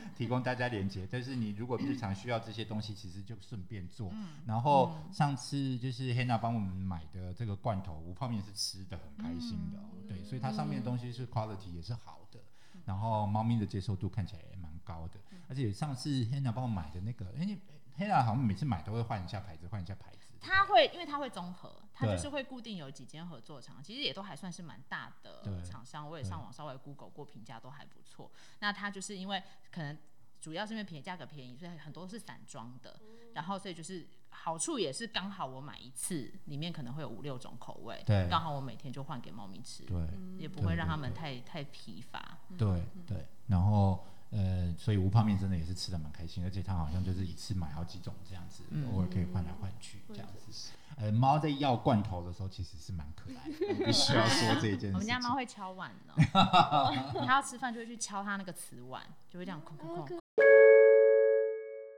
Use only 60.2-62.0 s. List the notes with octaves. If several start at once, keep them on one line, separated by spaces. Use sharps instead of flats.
A4 C#5 G#6 C#7